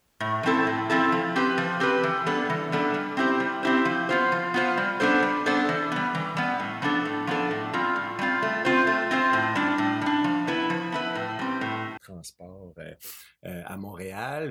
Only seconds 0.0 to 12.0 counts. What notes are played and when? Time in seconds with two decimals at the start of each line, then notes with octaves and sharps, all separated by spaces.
0.20 A2
0.43 F3 C4 E4 A4
0.67 A2
0.90 F3 C4 E4 A4
1.12 F3
1.36 C4 G4 B4
1.58 F3
1.80 C4 G4 B4
2.03 E3
2.26 G3 B3 D4 A4
2.50 E3
2.72 G3 B3 D4 A4
2.94 G3
3.17 C4 E4 G4 C5
3.40 G3
3.63 C4 E4 G4 C5
3.85 F3
4.09 B3 F4 C5
4.32 F3
4.54 B3 F4 C5
4.77 G3
5.00 B3 D4 A4 C5
5.23 G3
5.46 B3 D4 A4 C5
5.69 E3
5.92 G3 B3
6.15 E3
6.37 G3 B3
6.59 A2
6.82 F3 B3 D4 A4
7.05 A2
7.27 F3 B3 D4 A4
7.51 A2
7.73 G3 C4 F4
7.96 A2
8.19 G3 C4 F4
8.42 A3
8.65 C4 F4 C5
8.87 A3
9.11 C4 F4 C5
9.33 A2
9.55 G3 D4
9.78 A2
10.01 G3 D4
10.24 F3
10.47 B3 E4 B4
10.70 F3
10.92 B3 E4 B4
11.15 A2
11.39 G3 C4
11.61 A2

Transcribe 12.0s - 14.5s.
transport euh, euh, à Montréal.